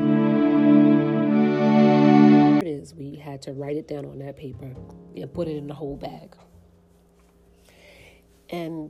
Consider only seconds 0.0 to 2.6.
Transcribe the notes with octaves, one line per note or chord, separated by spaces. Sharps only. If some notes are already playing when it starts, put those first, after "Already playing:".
Already playing: D3 A3 E4
D3 A3 D4 F#4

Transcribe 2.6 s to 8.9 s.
it is, we had to write it down on that paper and put it in the whole bag. And